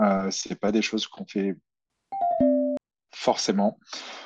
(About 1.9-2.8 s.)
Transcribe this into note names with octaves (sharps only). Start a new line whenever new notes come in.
G5
F5
E5
C4 D5